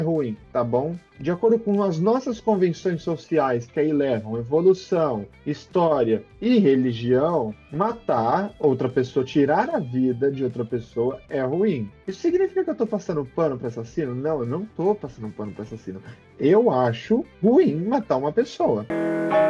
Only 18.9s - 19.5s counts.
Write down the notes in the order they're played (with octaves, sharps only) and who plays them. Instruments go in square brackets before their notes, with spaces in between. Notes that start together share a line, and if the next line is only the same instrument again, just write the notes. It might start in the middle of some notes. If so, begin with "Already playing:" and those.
Already playing: [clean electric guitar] E3 G#3
[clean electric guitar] D#3 F#3 [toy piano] D#5 G#5 C#6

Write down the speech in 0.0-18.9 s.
é ruim, tá bom? De acordo com as nossas convenções sociais que aí levam evolução, história e religião, matar outra pessoa, tirar a vida de outra pessoa é ruim. Isso significa que eu tô passando pano para assassino? Não, eu não tô passando pano para assassino. Eu acho ruim matar uma pessoa,